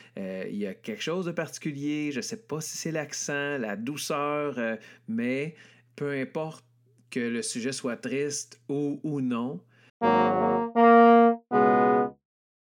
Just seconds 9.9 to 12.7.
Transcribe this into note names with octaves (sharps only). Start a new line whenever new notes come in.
G#1 G#2 F#3 A#3
A#3
A#3
C#2 B2 G#3 B3